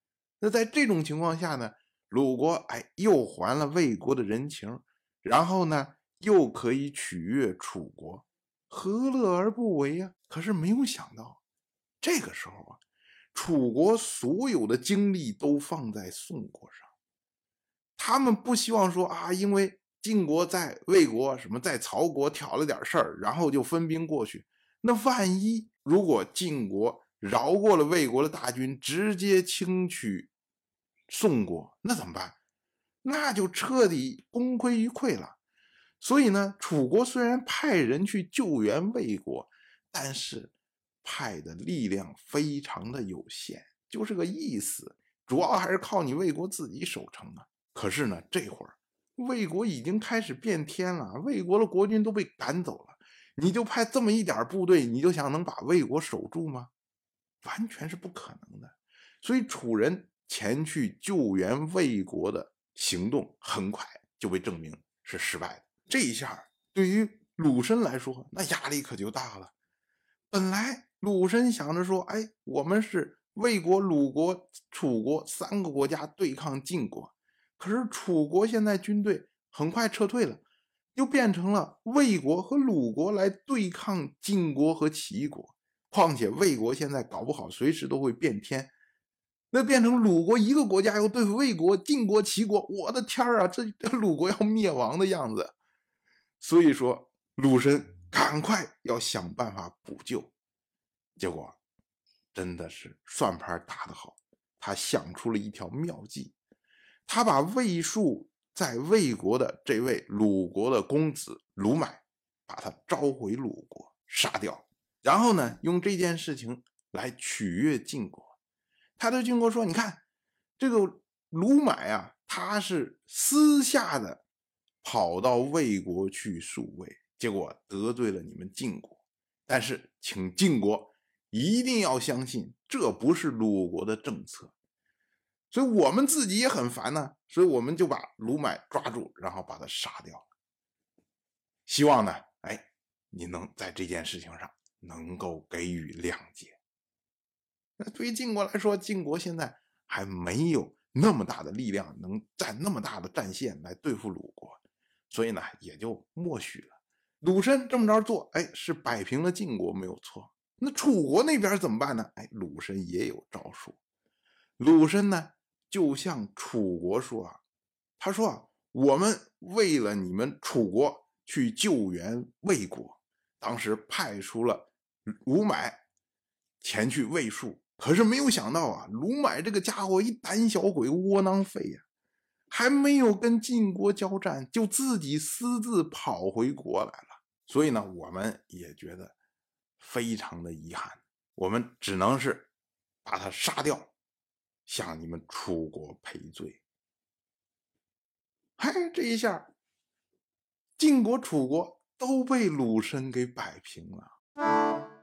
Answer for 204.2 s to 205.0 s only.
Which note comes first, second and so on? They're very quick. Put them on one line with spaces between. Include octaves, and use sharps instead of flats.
D4 E4 A3 D3